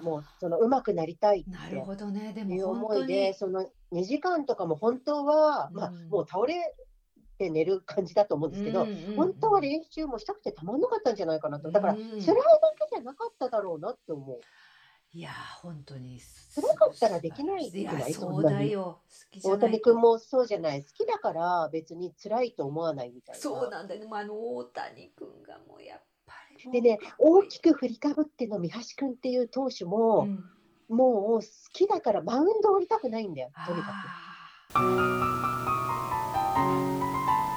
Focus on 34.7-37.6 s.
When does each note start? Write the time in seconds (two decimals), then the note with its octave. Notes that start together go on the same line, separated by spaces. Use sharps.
34.75 B2 F#3 D6 E6
34.98 D#6 F6
35.22 D6 E6
35.44 D6 E6
35.67 C#6 D#6
35.89 A#5 C6
36.11 A5 B5
36.34 G5 A5
36.56 C#3 F#3 A#5 C6
37.01 B5
37.14 C6
37.28 A5 B5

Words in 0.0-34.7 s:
もうその上手くなりたいなるっほどねでていう思いで、にその2時間とかも本当は、まあ、うんもう倒れ て寝る感じだと思うんですけど、うんうんうん本当は練習もしたくてたまんなかったんじゃないかなと、だからうん。辛いだけじゃなかっただろうなって思う。いや本当に辛かったらできないいやくない？そうだよ。大谷君もそうじゃない、好きだから別に辛いと思わないみたいな。そうなんだよ。ねもうあの大谷君がもうやっぱりでね、大きく振りかぶっての三橋君っていう投手も、うん。もう好きだからマウンド降りたくないんだよ、とにかあく。